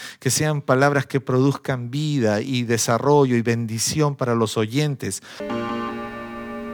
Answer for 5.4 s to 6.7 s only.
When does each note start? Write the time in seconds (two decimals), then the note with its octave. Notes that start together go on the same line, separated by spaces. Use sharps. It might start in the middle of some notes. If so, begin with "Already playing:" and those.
Already playing: G#3 D4
5.50 A#2
5.69 A#2
5.88 A#2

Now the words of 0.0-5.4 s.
que sean palabras que produzcan vida y desarrollo y bendición para los oyentes.